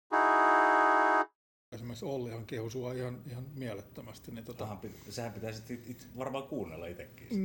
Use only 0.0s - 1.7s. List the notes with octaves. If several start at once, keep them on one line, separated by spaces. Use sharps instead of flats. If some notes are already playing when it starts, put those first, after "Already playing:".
D#4 E4 F#4 G#4